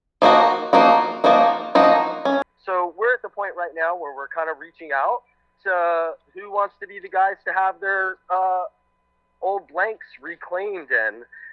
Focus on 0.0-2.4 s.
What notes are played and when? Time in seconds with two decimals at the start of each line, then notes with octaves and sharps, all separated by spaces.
0.22 F3 A#3 D#4 F#4
0.73 F3 A#3 D#4 F#4
1.24 F3 A#3 D#4 F#4
1.75 F3 A#3 D#4 F#4
2.25 C#4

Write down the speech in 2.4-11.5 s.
So we're at the point right now where we're kind of reaching out to who wants to be the guys to have their uh, old blanks reclaimed and